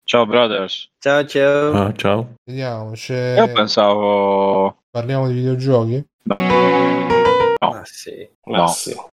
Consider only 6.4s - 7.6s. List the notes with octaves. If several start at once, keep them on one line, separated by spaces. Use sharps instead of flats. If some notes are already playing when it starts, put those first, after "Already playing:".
Already playing: B2 F#3 C#4
B4
A#4
B4
A#4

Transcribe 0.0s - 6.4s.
Ciao, brothers. Ciao, ciao. Ah, ciao. Vediamo. C'è... Io pensavo. Parliamo di videogiochi? No.